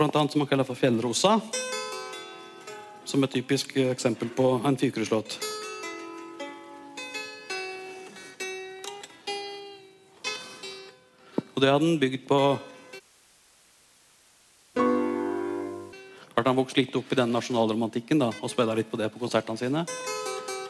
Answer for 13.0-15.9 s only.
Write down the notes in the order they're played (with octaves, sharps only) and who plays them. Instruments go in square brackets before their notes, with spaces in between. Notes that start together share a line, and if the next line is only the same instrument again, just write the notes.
[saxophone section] G2 F4 [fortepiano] B3 C#6 [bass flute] D4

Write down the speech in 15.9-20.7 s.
Klart Han vokste litt opp i den nasjonalromantikken da, og spilla litt på det på konsertene sine.